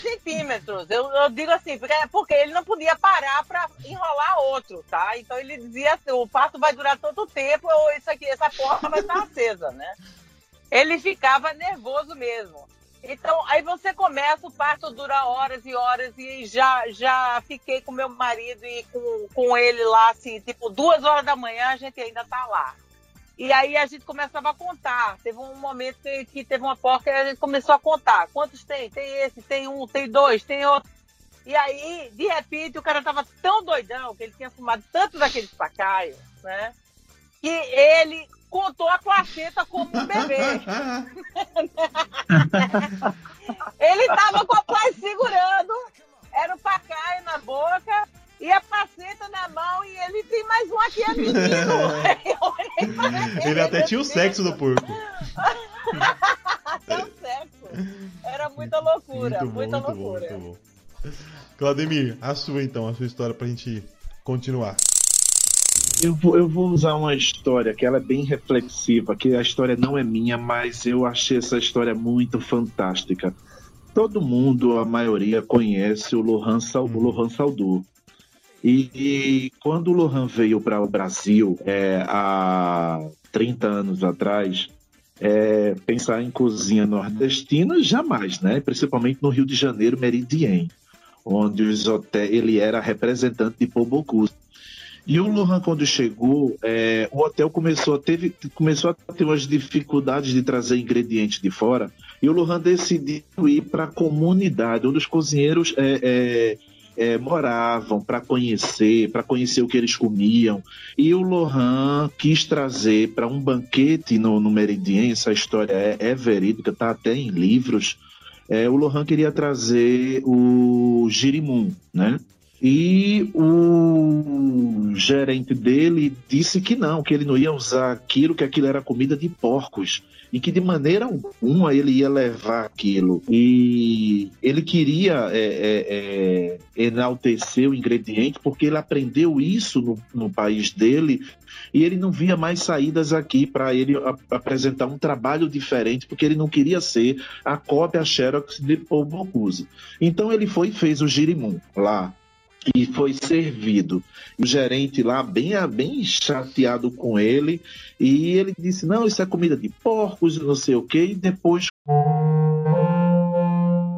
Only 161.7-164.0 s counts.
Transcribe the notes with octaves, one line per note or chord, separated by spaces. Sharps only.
D3
D#3
D#3
F3
F3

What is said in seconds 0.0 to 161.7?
centímetros. Eu, eu digo assim, porque, porque ele não podia parar para enrolar outro, tá? Então ele dizia assim, o parto vai durar tanto tempo, ou isso aqui, essa porra vai estar acesa, né? Ele ficava nervoso mesmo. Então, aí você começa, o parto dura horas e horas, e já, já fiquei com meu marido e com, com ele lá, assim, tipo, duas horas da manhã a gente ainda tá lá. E aí a gente começava a contar. Teve um momento que, que teve uma porca e a gente começou a contar. Quantos tem? Tem esse, tem um, tem dois, tem outro. E aí, de repente, o cara tava tão doidão que ele tinha fumado tanto daqueles pacaios, né? Que ele contou a placenta como um bebê. Ele tava com a paz segurando, era o pacaio na boca e a placenta na mão e ele tem mais um aqui, é menino. Pra Ele até tinha o sexo do porco. Até o sexo. Era muita loucura, Muito bom, muita muito bom, loucura. muito bom. Claudemir, a sua então, a sua história pra gente continuar. Eu vou, eu vou usar uma história que ela é bem reflexiva, que a história não é minha, mas eu achei essa história muito fantástica. Todo mundo, a maioria, conhece o Lohan, Sal, o Lohan Saldu. E, e quando o Lohan veio para o Brasil, é, há 30 anos atrás, é, pensar em cozinha nordestina, jamais, né? Principalmente no Rio de Janeiro, Meridien, onde hotéis, ele era representante de Pobocus. E o Lohan, quando chegou, é, o hotel começou a, teve, começou a ter umas dificuldades de trazer ingredientes de fora. E o Lohan decidiu ir para a comunidade, onde os cozinheiros é, é, moravam, para conhecer, para conhecer o que eles comiam. E o Lohan quis trazer para um banquete no, no Meridien, essa história é, é verídica, está até em livros. É, o Lohan queria trazer o girimum, né? E o gerente dele disse que não, que ele não ia usar aquilo, que aquilo era comida de porcos. E que de maneira alguma ele ia levar aquilo. E ele queria é, é, é, enaltecer o ingrediente, porque ele aprendeu isso no, no país dele e ele não via mais saídas aqui para ele a- apresentar um trabalho diferente, porque ele não queria ser a cópia Xerox de Paul Bocuse. Então ele foi e fez o girimum lá e foi servido. O gerente lá, bem, bem chateado com ele, e ele disse: Não, isso é comida de porcos, não sei o quê. E depois,